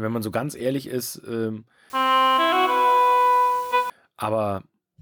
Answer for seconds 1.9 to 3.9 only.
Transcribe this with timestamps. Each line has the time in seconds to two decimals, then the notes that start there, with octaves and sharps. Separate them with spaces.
1.94 C4
2.39 E4
2.53 F#4
2.68 B4
3.72 B4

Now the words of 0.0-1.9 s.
Wenn man so ganz ehrlich ist, ähm,